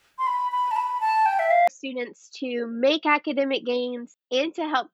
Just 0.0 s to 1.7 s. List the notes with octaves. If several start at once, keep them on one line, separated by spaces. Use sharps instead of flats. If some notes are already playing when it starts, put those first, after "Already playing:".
C6
B5
B5
A5
B5
A5
G5
E5
F5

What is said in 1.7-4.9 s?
students to make academic gains and to help